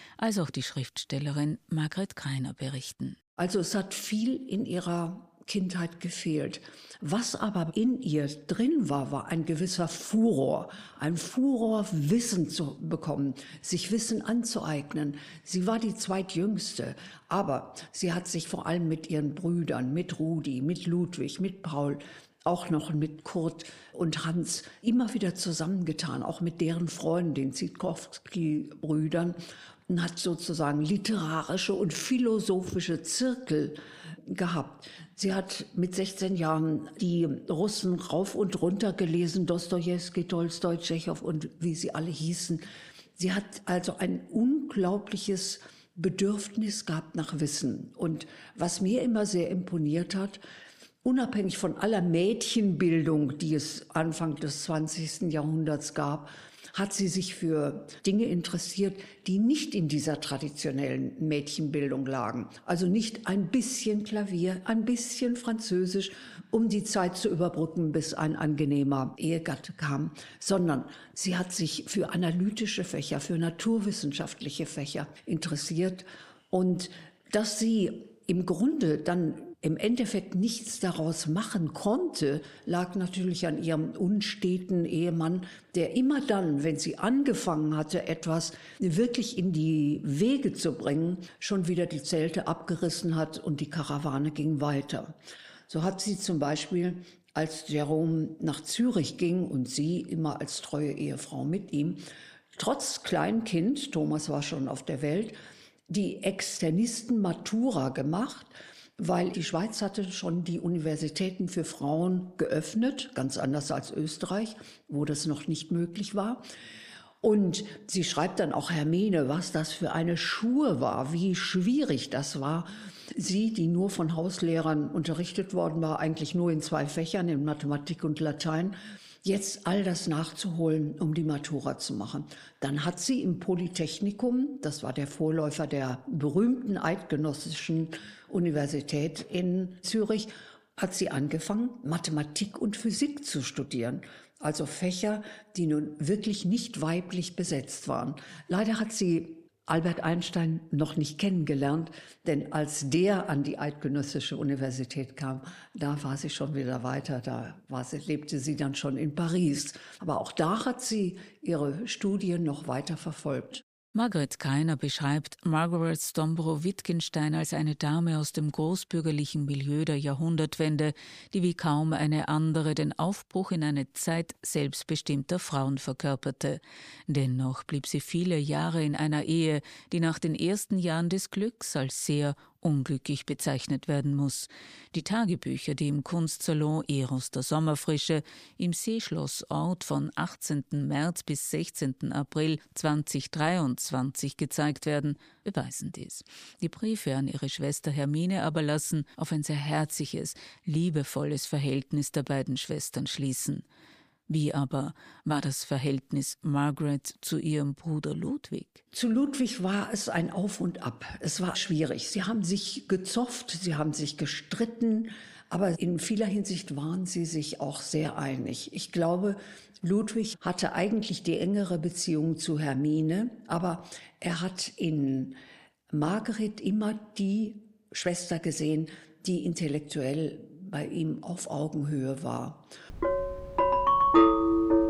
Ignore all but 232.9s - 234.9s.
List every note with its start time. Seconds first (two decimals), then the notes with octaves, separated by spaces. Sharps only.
233.02 F#4 C#5
233.58 F#4 C#5 B5
233.72 B5
233.87 C#6
234.00 C#6
234.14 E4 A4 C#5 D#6
234.70 E4 A4 C#5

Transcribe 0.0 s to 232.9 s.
als auch die Schriftstellerin Margret Kreiner berichten. Also es hat viel in ihrer Kindheit gefehlt. Was aber in ihr drin war, war ein gewisser Furor, ein Furor, Wissen zu bekommen, sich Wissen anzueignen. Sie war die zweitjüngste, aber sie hat sich vor allem mit ihren Brüdern, mit Rudi, mit Ludwig, mit Paul, auch noch mit Kurt und Hans immer wieder zusammengetan, auch mit deren Freunden, den Zitkowski-Brüdern, und hat sozusagen literarische und philosophische Zirkel gehabt. Sie hat mit 16 Jahren die Russen rauf und runter gelesen, Dostoevsky, Tolstoi, Tschechow und wie sie alle hießen. Sie hat also ein unglaubliches Bedürfnis gehabt nach Wissen. Und was mir immer sehr imponiert hat, unabhängig von aller Mädchenbildung, die es Anfang des 20. Jahrhunderts gab, hat sie sich für Dinge interessiert, die nicht in dieser traditionellen Mädchenbildung lagen. Also nicht ein bisschen Klavier, ein bisschen Französisch, um die Zeit zu überbrücken, bis ein angenehmer Ehegatte kam, sondern sie hat sich für analytische Fächer, für naturwissenschaftliche Fächer interessiert und dass sie im Grunde dann im Endeffekt nichts daraus machen konnte, lag natürlich an ihrem unsteten Ehemann, der immer dann, wenn sie angefangen hatte, etwas wirklich in die Wege zu bringen, schon wieder die Zelte abgerissen hat und die Karawane ging weiter. So hat sie zum Beispiel, als Jerome nach Zürich ging und sie immer als treue Ehefrau mit ihm, trotz Kleinkind, Thomas war schon auf der Welt, die Externisten Matura gemacht weil die Schweiz hatte schon die Universitäten für Frauen geöffnet, ganz anders als Österreich, wo das noch nicht möglich war. Und sie schreibt dann auch Hermine, was das für eine Schuhe war, wie schwierig das war. Sie, die nur von Hauslehrern unterrichtet worden war, eigentlich nur in zwei Fächern, in Mathematik und Latein, jetzt all das nachzuholen, um die Matura zu machen. Dann hat sie im Polytechnikum, das war der Vorläufer der berühmten eidgenössischen Universität in Zürich, hat sie angefangen, Mathematik und Physik zu studieren. Also Fächer, die nun wirklich nicht weiblich besetzt waren. Leider hat sie Albert Einstein noch nicht kennengelernt, denn als der an die Eidgenössische Universität kam, da war sie schon wieder weiter, da war sie, lebte sie dann schon in Paris. Aber auch da hat sie ihre Studien noch weiter verfolgt. Margaret Keiner beschreibt Margaret Stombro Wittgenstein als eine Dame aus dem großbürgerlichen Milieu der Jahrhundertwende, die wie kaum eine andere den Aufbruch in eine Zeit selbstbestimmter Frauen verkörperte. Dennoch blieb sie viele Jahre in einer Ehe, die nach den ersten Jahren des Glücks als sehr unglücklich bezeichnet werden muss. Die Tagebücher, die im Kunstsalon Eros der Sommerfrische im Seeschlossort von 18. März bis 16. April 2023 gezeigt werden, beweisen dies. Die Briefe an ihre Schwester Hermine aber lassen auf ein sehr herzliches, liebevolles Verhältnis der beiden Schwestern schließen. Wie aber war das Verhältnis Margaret zu ihrem Bruder Ludwig? Zu Ludwig war es ein Auf und Ab. Es war schwierig. Sie haben sich gezofft, sie haben sich gestritten, aber in vieler Hinsicht waren sie sich auch sehr einig. Ich glaube, Ludwig hatte eigentlich die engere Beziehung zu Hermine, aber er hat in Margaret immer die Schwester gesehen, die intellektuell bei ihm auf Augenhöhe war.